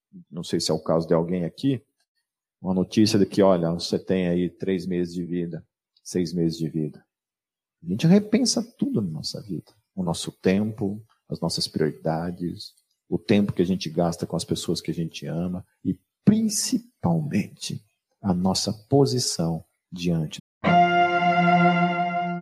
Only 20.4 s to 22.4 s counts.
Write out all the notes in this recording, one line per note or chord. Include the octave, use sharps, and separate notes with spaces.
F3 F5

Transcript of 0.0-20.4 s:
não sei se é o caso de alguém aqui, uma notícia de que, olha, você tem aí três meses de vida, seis meses de vida. A gente repensa tudo na nossa vida. O nosso tempo, as nossas prioridades, o tempo que a gente gasta com as pessoas que a gente ama e principalmente a nossa posição diante